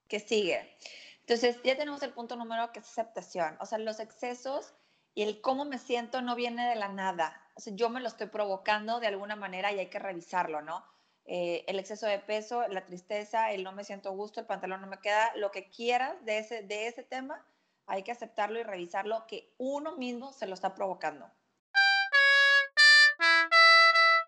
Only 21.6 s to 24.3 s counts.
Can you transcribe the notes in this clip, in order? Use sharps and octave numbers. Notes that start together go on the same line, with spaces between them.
G5
C#5
D5
E4
E5
E5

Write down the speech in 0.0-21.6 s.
¿Qué sigue? Entonces, ya tenemos el punto número que es aceptación, o sea, los excesos y el cómo me siento no viene de la nada, o sea, yo me lo estoy provocando de alguna manera y hay que revisarlo, ¿no? Eh, el exceso de peso, la tristeza, el no me siento gusto, el pantalón no me queda, lo que quieras de ese, de ese tema, hay que aceptarlo y revisarlo que uno mismo se lo está provocando.